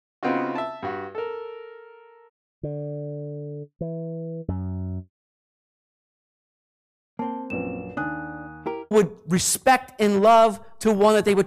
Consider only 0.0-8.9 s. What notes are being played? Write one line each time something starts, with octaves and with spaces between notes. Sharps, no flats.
C#3 B3 C4 D#4 F4 F#4
E5 A5
G2 F#4
A4 A#4
D3
E3
F#2
A#3 C4 A5
A#1 F#2 B4 E7
D#2 D4 G#5 D#6 F#6
E4 G4 A#4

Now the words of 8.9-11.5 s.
would respect and love to one that they would